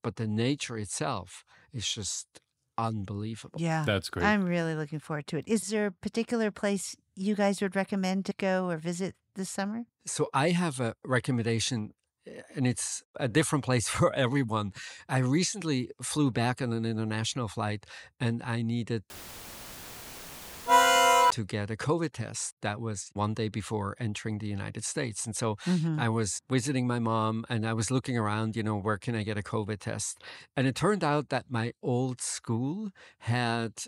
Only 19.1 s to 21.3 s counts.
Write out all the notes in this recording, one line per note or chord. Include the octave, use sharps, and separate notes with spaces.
C4 B4 F5